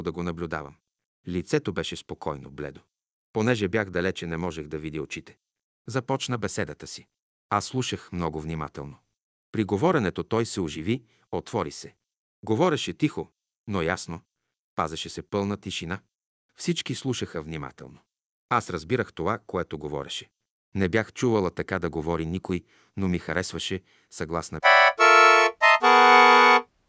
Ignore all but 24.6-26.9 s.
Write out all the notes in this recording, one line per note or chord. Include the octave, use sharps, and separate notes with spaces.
C#5 D5 E5 F#5 G5 B5
F4 A4 A#4 E5 C#6 E6
D#5 E5 A5 A#5 C6 D#6
B3 G#4 A#4 F#5 A5 C#6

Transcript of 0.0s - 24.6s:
да го наблюдавам. Лицето беше спокойно, бледо. Понеже бях далече, не можех да видя очите. Започна беседата си. Аз слушах много внимателно. При говоренето той се оживи, отвори се. Говореше тихо, но ясно. Пазеше се пълна тишина. Всички слушаха внимателно. Аз разбирах това, което говореше. Не бях чувала така да говори никой, но ми харесваше, съгласна